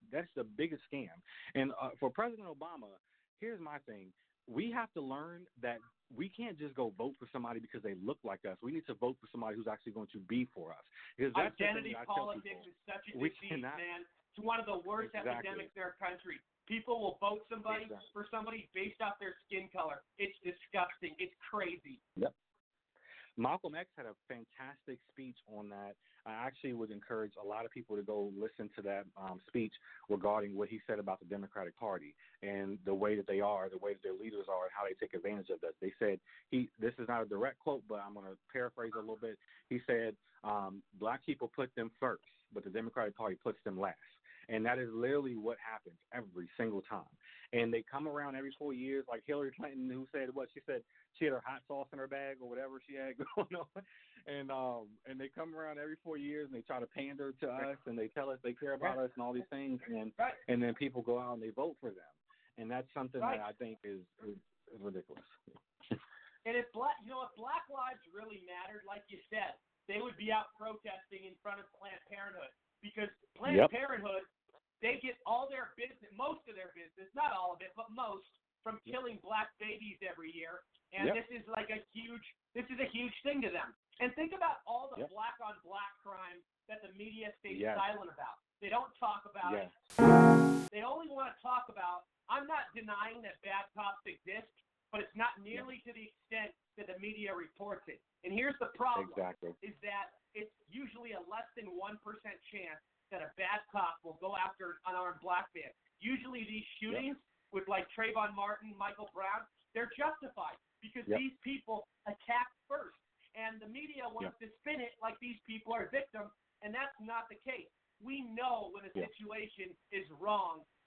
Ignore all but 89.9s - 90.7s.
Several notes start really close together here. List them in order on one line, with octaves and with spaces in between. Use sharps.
A#3 C#3 E3 F#4